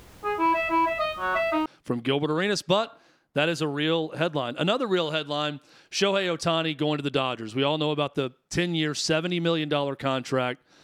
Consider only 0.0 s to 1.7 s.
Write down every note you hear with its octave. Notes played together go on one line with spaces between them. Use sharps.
G#4
E4
E5
E4
E5
D#5
F#3
E5
D#4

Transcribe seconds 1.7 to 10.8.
from Gilbert Arenas. But that is a real headline. Another real headline: Shohei Ohtani going to the Dodgers. We all know about the 10-year, 70 million dollar contract,